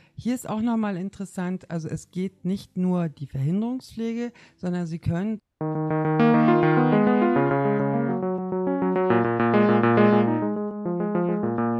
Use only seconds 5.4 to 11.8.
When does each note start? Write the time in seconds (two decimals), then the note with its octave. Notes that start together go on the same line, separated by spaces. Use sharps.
5.61 D#3
5.75 D#3
5.90 D#3
6.05 D#3
6.19 A#3
6.34 D#3
6.48 F4
6.63 D#3
6.77 B3
6.92 G#3
7.07 B3
7.22 F4
7.36 C#3
7.51 C#3
7.65 G#3
7.80 C#3
7.93 A#3
8.08 F#3
8.22 F#3
8.38 F#3
8.52 F#3
8.67 C#4
8.82 F#3
8.96 F#3
9.10 A#2
9.24 A#2
9.39 A#2
9.54 G#3
9.69 A#2
9.83 A#2
9.97 G#3
10.12 A#2
10.27 D#4
10.42 G#3
10.56 G#3
10.71 G#3
10.85 F3
11.00 G#3
11.15 F3
11.29 G#3
11.43 A#2
11.58 A#2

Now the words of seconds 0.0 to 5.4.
Hier ist auch nochmal interessant, also es geht nicht nur die Verhinderungspflege, sondern Sie können